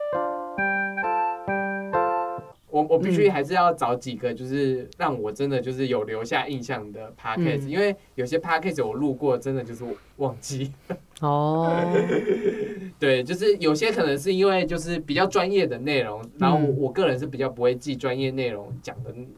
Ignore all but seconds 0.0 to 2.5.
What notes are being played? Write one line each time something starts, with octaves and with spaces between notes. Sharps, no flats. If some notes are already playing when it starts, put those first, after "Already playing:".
Already playing: D5
D4 F4 C5
G3 G5
G5
F4 A4 C5 A5
G3 G5
F4 A4 C5 A5